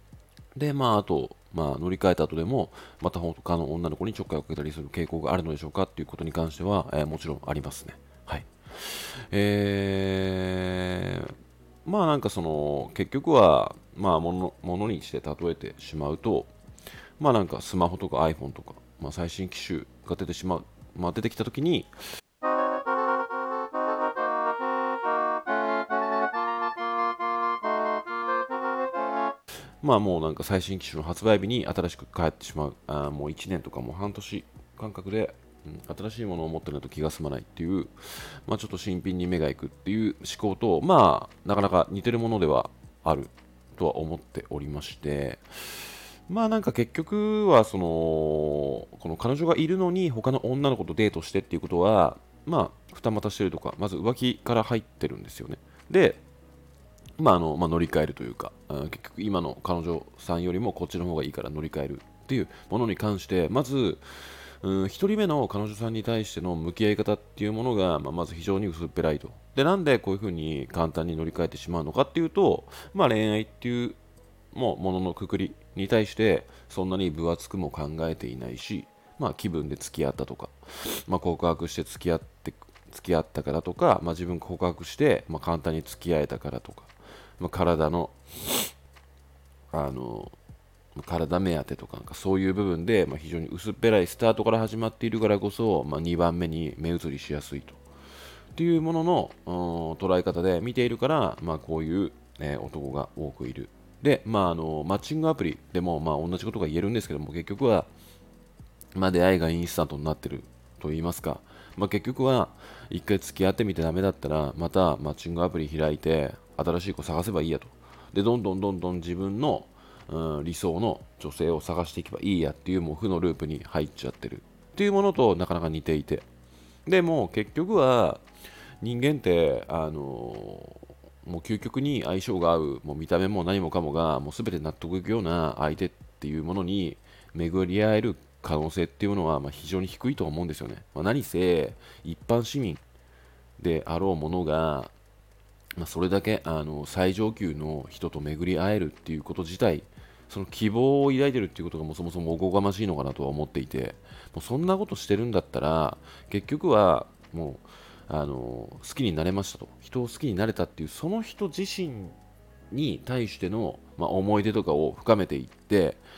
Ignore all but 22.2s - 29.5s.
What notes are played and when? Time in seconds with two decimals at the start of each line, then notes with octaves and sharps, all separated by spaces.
22.43 C4 D#4 F#4 D#5
22.57 C#5
22.71 C#5
22.86 C4 F#4 A#4
22.97 A4
23.07 A#4
23.19 A#4
23.29 C4 F#4 A#4
23.51 A4
23.73 C4 D#4 F#4
23.87 A4
24.01 A#4
24.16 A#3 D#4 F#4 C5
24.46 A#4
24.60 C4 F#4
25.03 A#3 D#4 F#4
25.46 A3 C#4 F4 F#5
25.68 F5
25.90 A3 C#4 F#4 F#5
26.01 A5
26.11 A5
26.22 F#5
26.33 A#3 F4 A5
26.47 A#5
26.61 A5
26.77 A#3 F4 C6
26.98 C6
27.19 A#3 F4 C6
27.42 C6
27.63 A3 D#4 F#4 C6
27.85 C6
28.06 A#3 F4 F5
28.28 C5
28.49 C4 F#4 A#4
28.64 A#4
28.79 C5
28.93 A3 C#4 F4 C5
29.15 C#5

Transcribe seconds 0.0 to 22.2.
で、まあ、あと、まあ、乗り換えた後でも、また他の女の子にちょっかいをかけたりする傾向があるのでしょうかっていうことに関しては、えー、もちろんありますね。はい。えー、まあなんかその、結局は、まあ物、物にして例えてしまうと、まあなんかスマホとか iPhone とか、まあ最新機種が出てしまう、まあ出てきたときに、